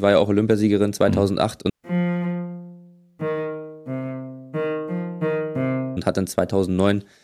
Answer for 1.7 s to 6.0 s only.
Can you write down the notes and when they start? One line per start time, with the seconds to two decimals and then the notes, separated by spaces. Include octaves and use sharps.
1.86 F3
3.20 D#3
3.87 C3
4.54 D#3
4.88 F3
5.22 D#3
5.55 C3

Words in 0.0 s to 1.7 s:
war ja auch Olympiasiegerin 2008 mhm.